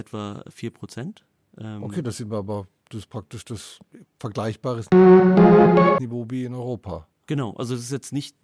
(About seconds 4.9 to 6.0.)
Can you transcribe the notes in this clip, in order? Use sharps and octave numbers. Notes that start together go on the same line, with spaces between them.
F#3
F3 G#3
C#5